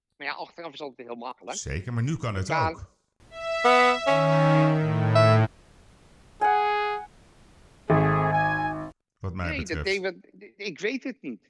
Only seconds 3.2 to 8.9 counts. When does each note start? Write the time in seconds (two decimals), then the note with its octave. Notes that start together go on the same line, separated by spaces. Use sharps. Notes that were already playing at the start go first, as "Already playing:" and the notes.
3.30 E5
3.64 B3
4.07 D#3 C#4
4.79 A2
5.15 E5
6.41 G#4 F#5 G#5
7.90 G#1 A3 C4 G#4
8.33 G#5